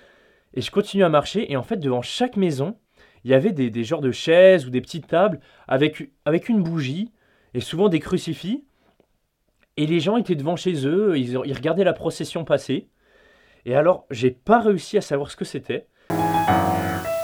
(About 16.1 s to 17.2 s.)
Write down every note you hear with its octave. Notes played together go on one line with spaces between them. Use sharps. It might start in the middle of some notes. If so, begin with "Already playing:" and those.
Already playing: G#1 G#2 E3
G#5
G#5
G#1 F#2 E3 F#5
E5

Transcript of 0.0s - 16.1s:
Et je continue à marcher, et en fait, devant chaque maison, il y avait des, des genres de chaises ou des petites tables avec, avec une bougie, et souvent des crucifix. Et les gens étaient devant chez eux, ils, ils regardaient la procession passer. Et alors, j'ai pas réussi à savoir ce que c'était.